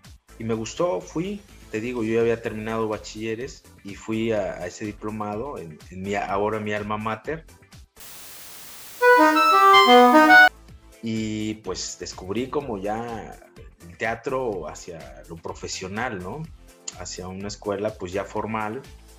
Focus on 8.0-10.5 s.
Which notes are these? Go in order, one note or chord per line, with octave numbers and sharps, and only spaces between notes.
B4
D#4
E6
G4
C6
B3
D#4
F#5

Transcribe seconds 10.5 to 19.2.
y pues descubrí como ya el teatro hacia lo profesional, ¿no? Hacia una escuela pues ya formal,